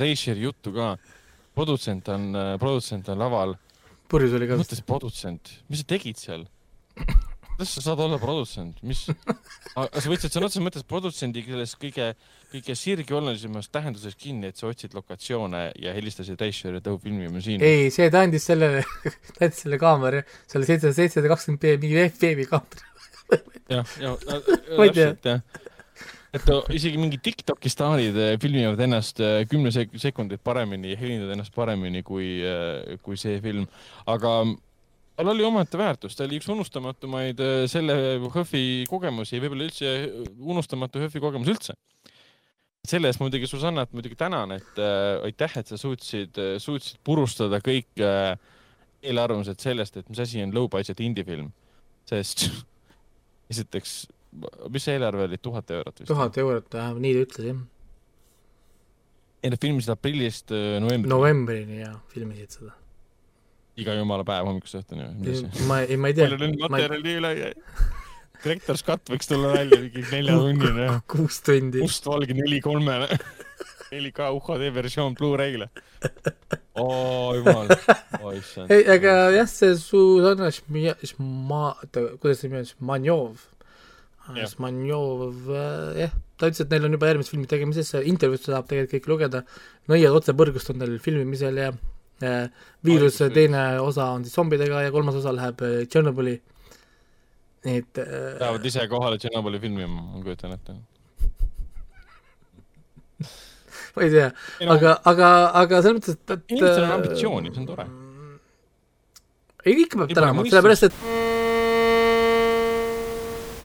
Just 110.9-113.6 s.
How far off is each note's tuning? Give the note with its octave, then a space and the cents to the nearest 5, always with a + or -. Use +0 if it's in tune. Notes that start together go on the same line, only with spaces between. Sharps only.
A#3 -30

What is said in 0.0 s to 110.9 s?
reisijari juttu ka, produtsent on, produtsent on laval, purjus oli ka vist. mõtlesin produtsent, mis sa tegid seal? kuidas sa saad olla produtsent, mis, sa võtsid sõna otseses mõttes produtsendi selles kõige, kõige sirgjoonelisemamas tähenduses kinni, et sa otsid lokatsioone ja helistasid reisijale, et õu, filmime siin. ei, see ta andis sellele, ta andis selle kaamera, selle seitsesada, seitsesada kakskümmend B mingi veeb- veebikaamera. jah, ja Ma ei tea. täpselt jah. Et isegi mingi Tiktoki staarid eh, filmivad ennast eh, kümne sek- sekundit paremini helindavad ennast paremini kui, kui see film, aga tal oli omaette väärtus, ta oli üks unustamatumaid eh, selle HÖFFi kogemusi, võib-olla üldse unustamatu HÖFFi kogemus üldse. selle eest muidugi Susannat muidugi tänan, et äh, aitäh, et sa suutsid, suutsid purustada kõik äh, eelarvamused sellest, et mis asi on low budget indie film, sest esiteks, mis see eelarve oli, tuhat eurot vist? tuhat eurot, nii ta ütles jah. ei nad filmisid aprillist äh, novembrini no., novembrini ja filmisid seda. iga jumala päev hommikust õhtuni. ma ei, ma ei tea palju neil. materjali üle jäi? direktor Scott võiks tulla välja mingi neljatunnine, kuus tundi. mustvalge neli kolmene, 4K UHD versioon Blu-ray'le. oo jumal, oi issand. ei, aga jah, see Susanna Šmia-, Šma-, oota, kuidas see nimi on, Šmanjov. Jah. Šmanjov, jah, ta ütles, et neil on juba järgmised filmid tegemises, intervjuud saab tegelikult kõik lugeda. nõiad otsepõrgust on neil filmimisel ja äh, viiruse teine osa on siis zombidega ja kolmas osa läheb äh, Tšernobõli. et äh, Lähevad ise kohale Tšernobõli filmima, ma kujutan ette. ma ei tea, aga, aga, aga selles mõttes, et, et inimestel on ambitsiooni, see on tore. ei, ikka peab tänama, sellepärast